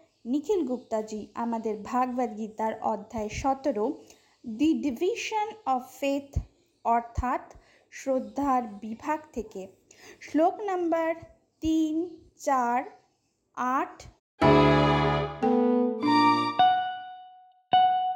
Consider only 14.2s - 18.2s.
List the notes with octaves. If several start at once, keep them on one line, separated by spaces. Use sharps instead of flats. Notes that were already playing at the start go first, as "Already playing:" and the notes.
D2 E4 G#4 D5
A3 B3 G5
A#2 D4 A#5 D6
F#5
F#5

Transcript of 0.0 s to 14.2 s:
নিখিল গুপ্তাজি আমাদের ভাগবত গীতার অধ্যায় সতেরো দি ডিভিশন অফ ফেথ অর্থাৎ শ্রদ্ধার বিভাগ থেকে। শ্লোক নাম্বার তিন, চার, আট,